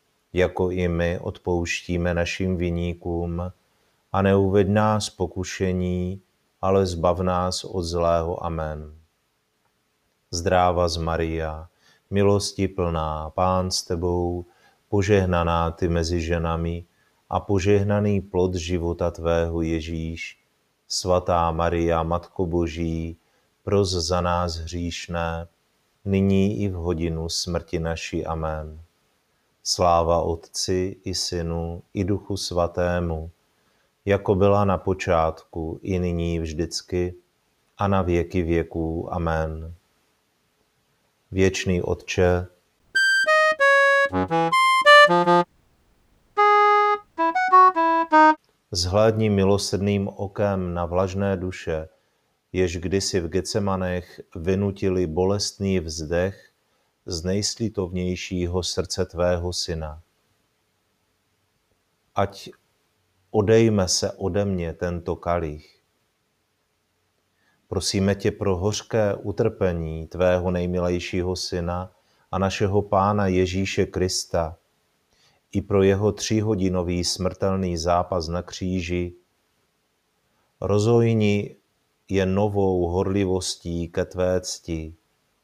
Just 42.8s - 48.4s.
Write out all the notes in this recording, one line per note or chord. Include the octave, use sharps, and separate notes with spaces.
G6
D#5
C#5
F#2
E3
C6
D5
F3
F3
G#4
E4
F#5
F#4
E4
D#4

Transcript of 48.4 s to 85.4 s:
zhlédni milosrdným okem na vlažné duše, jež kdysi v Gecemanech vynutili bolestný vzdech z nejslitovnějšího srdce tvého syna. Ať odejme se ode mě tento kalich. Prosíme tě pro hořké utrpení tvého nejmilejšího syna a našeho pána Ježíše Krista, i pro jeho tříhodinový smrtelný zápas na kříži, rozojni je novou horlivostí ke tvé cti.